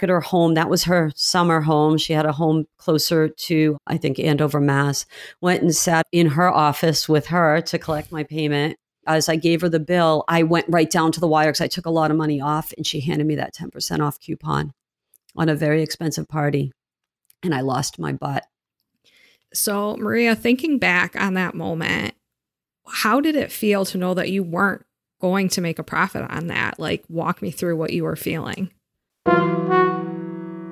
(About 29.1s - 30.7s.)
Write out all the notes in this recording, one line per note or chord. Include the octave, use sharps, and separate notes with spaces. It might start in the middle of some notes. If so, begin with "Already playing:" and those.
E3 F#3 F4
F#4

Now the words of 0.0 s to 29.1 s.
at her home. That was her summer home. She had a home closer to, I think, Andover, Mass. Went and sat in her office with her to collect my payment. As I gave her the bill, I went right down to the wire because I took a lot of money off and she handed me that 10% off coupon on a very expensive party. And I lost my butt. So, Maria, thinking back on that moment, how did it feel to know that you weren't going to make a profit on that? Like, walk me through what you were feeling.